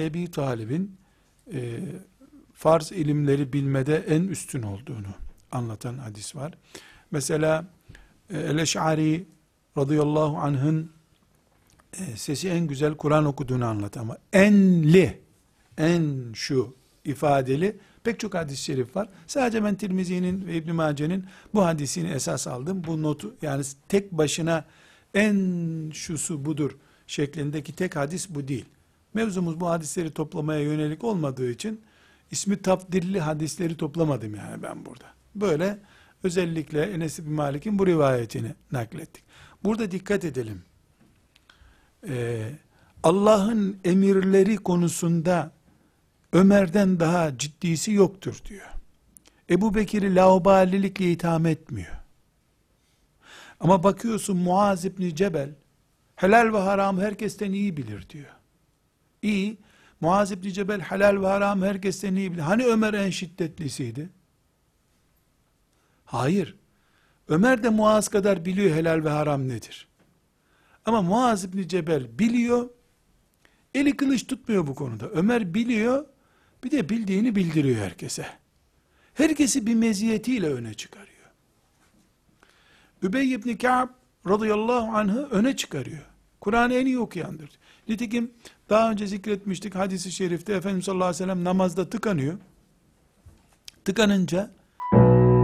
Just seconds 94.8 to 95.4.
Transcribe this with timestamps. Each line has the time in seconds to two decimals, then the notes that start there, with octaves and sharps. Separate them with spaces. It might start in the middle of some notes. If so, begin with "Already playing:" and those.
Already playing: B5
94.92 B1 B2 F#3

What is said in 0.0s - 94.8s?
Ebi Talib'in e, farz ilimleri bilmede en üstün olduğunu anlatan hadis var. Mesela e, El-Eş'ari radıyallahu anh'ın e, sesi en güzel Kur'an okuduğunu anlatan ama enli, en şu ifadeli pek çok hadis-i şerif var. Sadece ben Tirmizi'nin ve İbn Mace'nin bu hadisini esas aldım. Bu notu yani tek başına en şusu budur şeklindeki tek hadis bu değil. Mevzumuz bu hadisleri toplamaya yönelik olmadığı için ismi tafdilli hadisleri toplamadım yani ben burada. Böyle özellikle Enes bin Malik'in bu rivayetini naklettik. Burada dikkat edelim. Ee, Allah'ın emirleri konusunda Ömer'den daha ciddisi yoktur diyor. Ebu Bekir'i laubalilikle itham etmiyor. Ama bakıyorsun Muaz İbni Cebel, helal ve haram herkesten iyi bilir diyor. İyi, Muaz İbni Cebel helal ve haram herkesten iyi bilir. Hani Ömer en şiddetlisiydi? Hayır. Ömer de Muaz kadar biliyor helal ve haram nedir. Ama Muaz İbni Cebel biliyor, eli kılıç tutmuyor bu konuda. Ömer biliyor, bir de bildiğini bildiriyor herkese. Herkesi bir meziyetiyle öne çıkarıyor. Übey ibn Ka'b radıyallahu anh'ı öne çıkarıyor. Kur'an'ı en iyi okuyandır. Nitekim daha önce zikretmiştik hadisi şerifte Efendimiz sallallahu aleyhi ve sellem namazda tıkanıyor. Tıkanınca